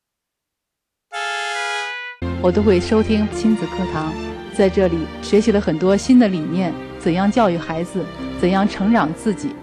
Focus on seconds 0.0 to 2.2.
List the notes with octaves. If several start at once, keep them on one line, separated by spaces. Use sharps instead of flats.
G#4 A4 F5
B4